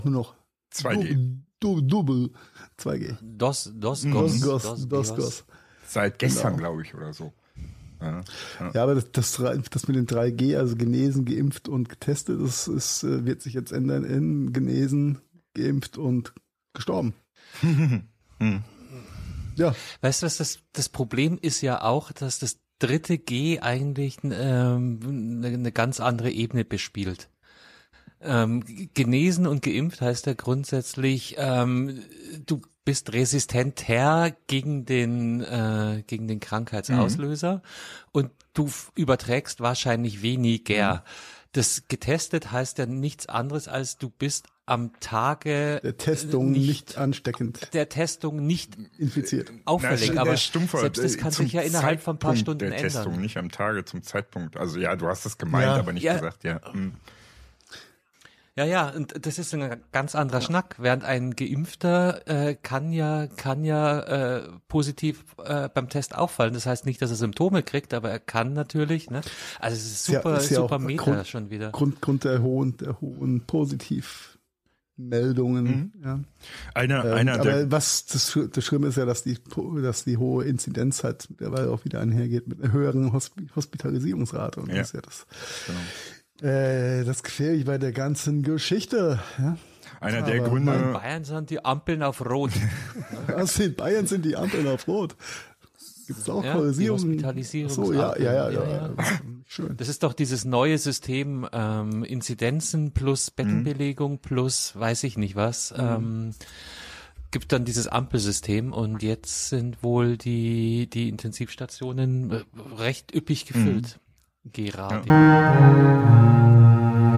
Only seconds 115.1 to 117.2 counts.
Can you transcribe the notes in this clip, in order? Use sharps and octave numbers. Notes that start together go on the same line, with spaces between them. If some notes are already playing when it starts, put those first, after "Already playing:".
Already playing: D#3
C#3
A#2
A#2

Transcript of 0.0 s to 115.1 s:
nur noch 2G. Double 2G. DOS, DOS, DOS, DOS, DOS, DOS, DOS. Seit gestern, genau. glaube ich, oder so. Ja, ja. ja, aber das, das, das mit den 3G, also genesen, geimpft und getestet, das ist, äh, wird sich jetzt ändern in genesen, geimpft und gestorben. hm. Ja. Weißt du was, das, das Problem ist ja auch, dass das dritte G eigentlich ähm, eine, eine ganz andere Ebene bespielt. Ähm, genesen und geimpft heißt ja grundsätzlich, ähm, du bist resistenter gegen den äh, gegen den Krankheitsauslöser mhm. und du überträgst wahrscheinlich weniger. Mhm. Das getestet heißt ja nichts anderes als du bist am Tage der Testung nicht, nicht ansteckend, der Testung nicht infiziert, auffällig. Na, aber Stumpfer, selbst das kann sich ja innerhalb von ein paar Stunden der ändern. Testung, nicht am Tage zum Zeitpunkt. Also ja, du hast es gemeint, ja. aber nicht ja. gesagt. Ja. Hm. Ja, ja, und das ist ein ganz anderer Schnack. Während ein Geimpfter äh, kann ja kann ja äh, positiv äh, beim Test auffallen. Das heißt nicht, dass er Symptome kriegt, aber er kann natürlich. Ne? Also es ist super, ja, ist ja super Meta Grund, schon wieder. Grund, Grund der hohen der hohen Positiv Meldungen. Mhm. Ja. Einer, ähm, einer aber der was das, das Schlimme ist ja, dass die, dass die hohe Inzidenz halt mittlerweile auch wieder einhergeht mit einer höheren Hospitalisierungsrate und ja. das ist ja das, genau. äh, das gefährlich bei der ganzen Geschichte. Ja. Einer aber der Gründe. In Bayern sind die Ampeln auf Rot. also in Bayern sind die Ampeln auf Rot. Gibt es auch ja, Hospitalisierung? So, ja, ja, ja, ja, ja. Schön. Das ist doch dieses neue System, ähm, Inzidenzen plus Bettenbelegung mhm. plus weiß ich nicht was. Mhm. Ähm, gibt dann dieses Ampelsystem und jetzt sind wohl die, die Intensivstationen äh, recht üppig gefüllt. Mhm. Gerade.